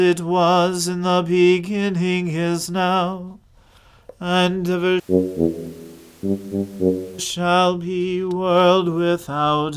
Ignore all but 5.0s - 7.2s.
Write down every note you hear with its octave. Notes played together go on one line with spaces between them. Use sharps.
F#2
E2
G2
G2
F#2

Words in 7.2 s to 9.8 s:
shall be, world without